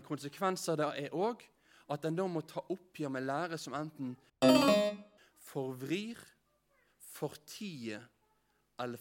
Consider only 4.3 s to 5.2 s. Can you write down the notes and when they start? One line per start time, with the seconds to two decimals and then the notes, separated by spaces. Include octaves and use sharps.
4.42 C3
4.49 D#4
4.55 D4
4.62 C#4
4.68 G#3